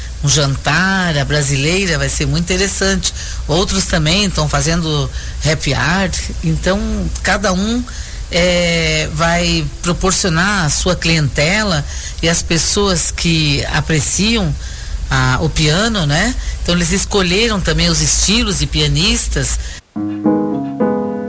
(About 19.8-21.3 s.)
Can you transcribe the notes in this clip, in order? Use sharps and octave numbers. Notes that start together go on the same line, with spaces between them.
G#2
D#3 G#3 B3
C#3
G#3 B3